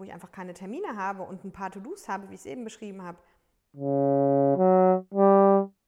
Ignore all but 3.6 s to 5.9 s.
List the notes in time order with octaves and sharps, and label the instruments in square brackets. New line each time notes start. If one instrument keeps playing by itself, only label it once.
[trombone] C#3
F#3
G3